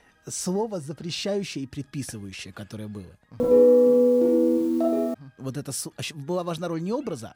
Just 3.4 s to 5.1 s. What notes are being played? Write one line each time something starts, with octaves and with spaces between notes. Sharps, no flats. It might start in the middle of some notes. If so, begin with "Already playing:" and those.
Already playing: B3 D#4 B4
G#4
B3
E4
B3
E5
G#4